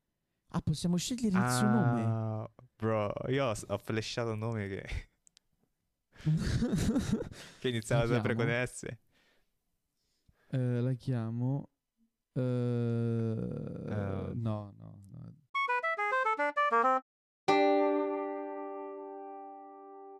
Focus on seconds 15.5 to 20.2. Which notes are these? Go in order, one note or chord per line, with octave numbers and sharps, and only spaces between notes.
C#6
B4
E5
G#4
C5
A4
D4
D5
A#3
C4
D4 G4